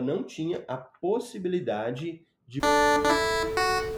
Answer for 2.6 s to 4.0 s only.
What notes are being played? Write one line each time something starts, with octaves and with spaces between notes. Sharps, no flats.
D4 A4
D4
E4
F#4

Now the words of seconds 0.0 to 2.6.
não tinha a possibilidade de